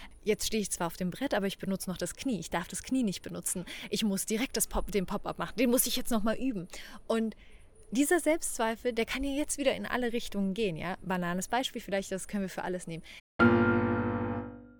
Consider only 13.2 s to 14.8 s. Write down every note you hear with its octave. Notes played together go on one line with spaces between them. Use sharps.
G1 A#2 F6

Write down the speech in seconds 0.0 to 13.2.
jetzt stehe ich zwar auf dem Brett, aber ich benutze noch das Knie. Ich darf das Knie nicht benutzen. Ich muss direkt das Pop, den Pop-up machen. Den muss ich jetzt nochmal üben. Und dieser Selbstzweifel, der kann ja jetzt wieder in alle Richtungen gehen, ja. Banales Beispiel vielleicht, das können wir für alles nehmen.